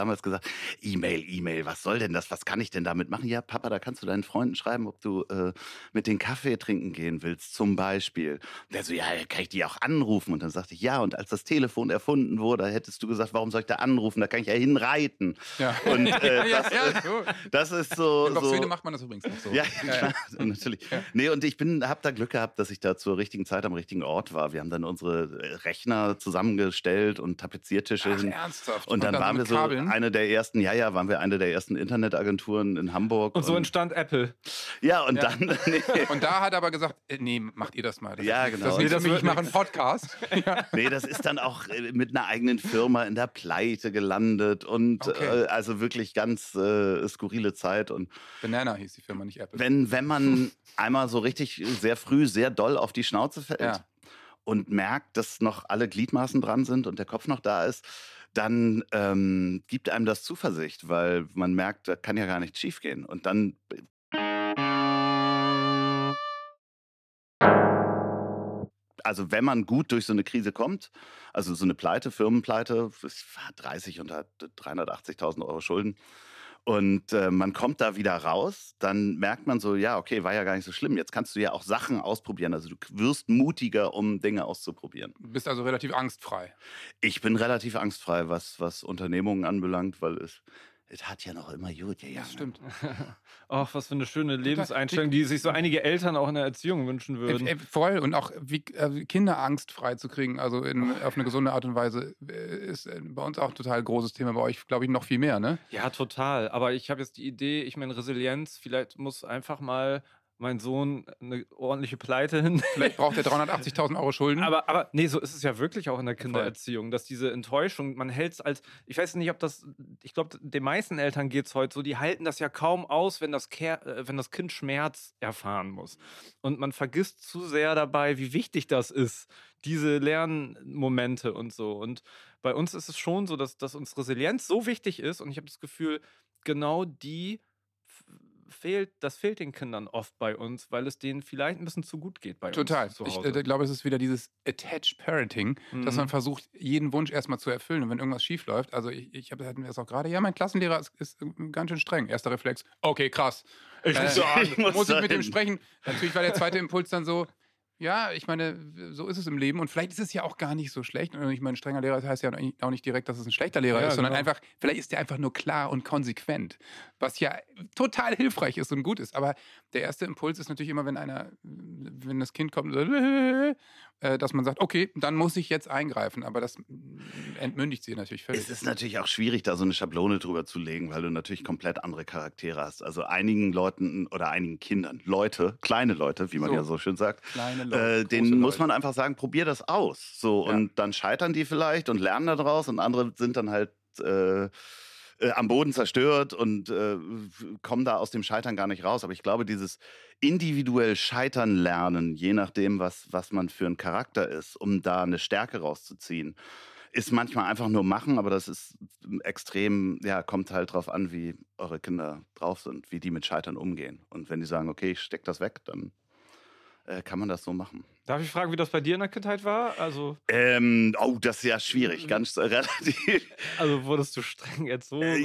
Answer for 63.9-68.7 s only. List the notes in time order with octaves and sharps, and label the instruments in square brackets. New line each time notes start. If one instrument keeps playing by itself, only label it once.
[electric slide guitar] D#4 G#4
[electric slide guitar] C#3 [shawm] D5
[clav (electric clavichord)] G#2 D3 E3 F#3 G3 A#3